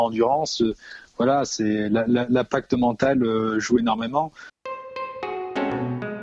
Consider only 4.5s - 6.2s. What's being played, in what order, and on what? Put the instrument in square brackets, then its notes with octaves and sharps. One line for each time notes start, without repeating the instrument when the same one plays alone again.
[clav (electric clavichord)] C5
C5
F#4 G#4
G#3 C4 C#4 F#4 A4
B2
G#3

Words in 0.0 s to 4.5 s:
endurance, euh, voilà, c'est l'impact mental euh, joue énormément.